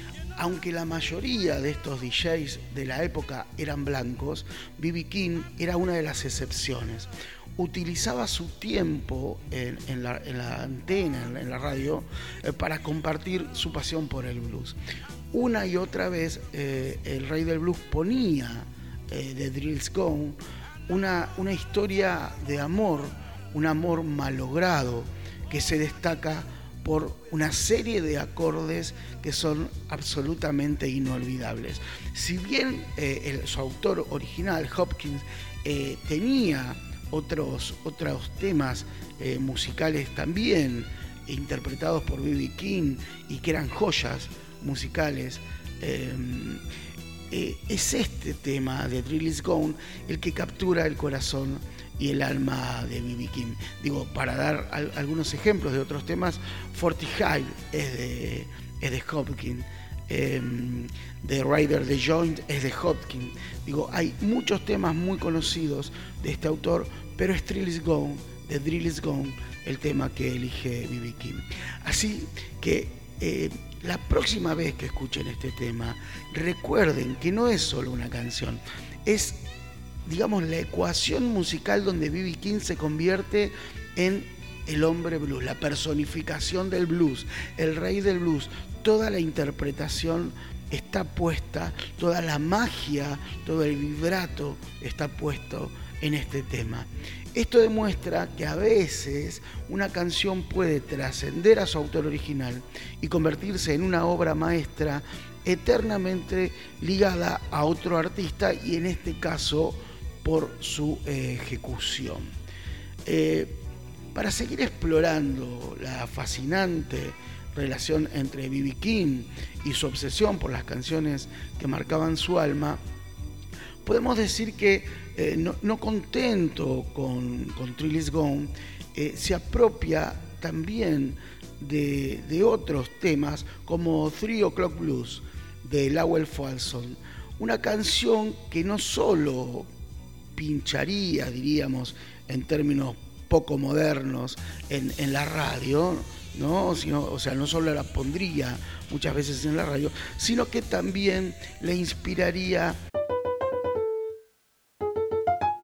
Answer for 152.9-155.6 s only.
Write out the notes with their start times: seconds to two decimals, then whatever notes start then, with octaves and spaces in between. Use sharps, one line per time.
152.94 D5
153.09 B4
153.25 B4
153.41 C5
153.52 B4
153.64 B4
153.75 A4
154.81 G#4
154.96 A4
155.11 A4
155.27 F5
155.41 G#5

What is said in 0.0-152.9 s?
Aunque la mayoría de estos DJs de la época eran blancos, B.B. King era una de las excepciones utilizaba su tiempo en, la, antena, en, la radio, eh, para compartir su pasión por el blues. Una y otra vez eh, el rey del blues ponía eh, de Drills Gone una, una historia de amor, un amor malogrado que se destaca por una serie de acordes que son absolutamente inolvidables. Si bien su autor original, Hopkins, tenía otros, otros temas eh, musicales también interpretados por B.B. King y que eran joyas musicales. Em, eh, es este tema de Drill is Gone el que captura el corazón y el alma de B.B. King. Digo, para dar algunos ejemplos de otros temas, Forty High es de, es de Hopkins. Em, The Rider The Joint es de Hopkins. Digo, hay muchos temas muy conocidos de este autor, pero es Drill is Gone, de Drill is Gone, el tema que elige B.B. King. Así que eh, la próxima vez que escuchen este tema, recuerden que no es solo una canción, es, digamos, la ecuación musical donde B.B. King se convierte en el hombre blues, la personificación del blues, el rey del blues, toda la interpretación está puesta, toda la magia, todo el vibrato está puesto en este tema. Esto demuestra que a veces una canción puede trascender a su autor original y convertirse en una obra maestra eternamente ligada a otro artista y en este caso por su eh, ejecución. Eh, para seguir explorando la fascinante relación entre B.B. King y su obsesión por las canciones que marcaban su alma, podemos decir que eh, no, contento con, con Trillis Gone, eh, se apropia también de, otros temas como Three O'Clock Blues de Lowell Falson, una canción que no solo pincharía, diríamos, en términos poco modernos en, la radio, ¿no? o sea, no solo la pondría muchas veces en la radio, sino que también le inspiraría